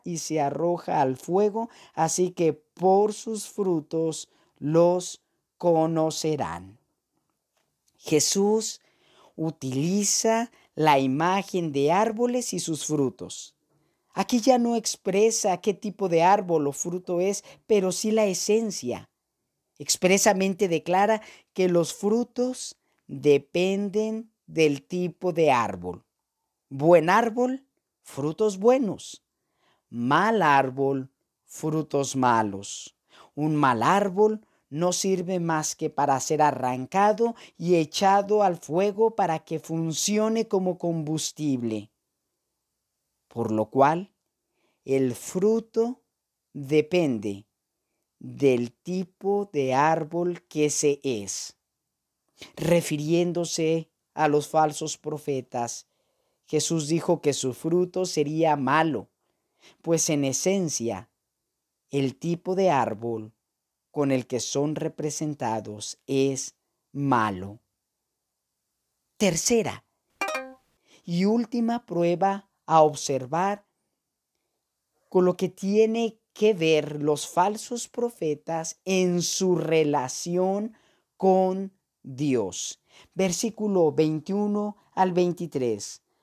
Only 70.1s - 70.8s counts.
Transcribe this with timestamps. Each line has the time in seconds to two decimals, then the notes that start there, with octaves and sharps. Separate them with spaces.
70.21 G4
70.28 D#5
70.35 C4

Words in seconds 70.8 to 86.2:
y última prueba a observar con lo que tiene que ver los falsos profetas en su relación con Dios. Versículo 21 al 23.